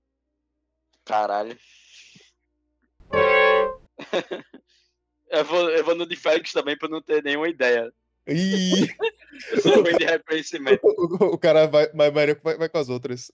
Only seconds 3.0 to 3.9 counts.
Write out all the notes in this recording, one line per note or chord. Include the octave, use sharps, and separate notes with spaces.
G3 F#4 A4 C5 C#5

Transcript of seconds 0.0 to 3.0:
Caralho.